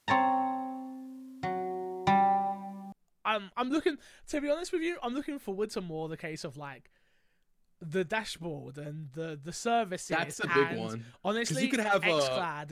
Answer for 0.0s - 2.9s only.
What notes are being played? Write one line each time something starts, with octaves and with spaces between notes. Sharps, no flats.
C4 C#5 A5 A#5
F#3
G3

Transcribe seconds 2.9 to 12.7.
I'm I'm looking to be honest with you. I'm looking forward to more the case of like the dashboard and the the services. That's a big one. Honestly, you could have a- XCloud